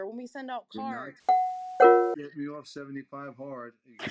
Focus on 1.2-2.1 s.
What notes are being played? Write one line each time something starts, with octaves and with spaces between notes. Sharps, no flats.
F#5
F4 A#4 C#5 F#5